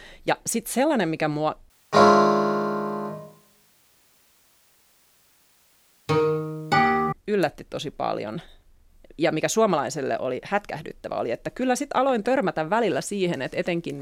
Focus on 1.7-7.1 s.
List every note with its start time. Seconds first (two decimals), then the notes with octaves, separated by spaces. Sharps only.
1.93 D#3 G#3 D4 E4 F4 C#5
6.09 D#3
6.72 D#2 G4 F#5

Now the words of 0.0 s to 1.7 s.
Ja sitten sellainen, mikä mua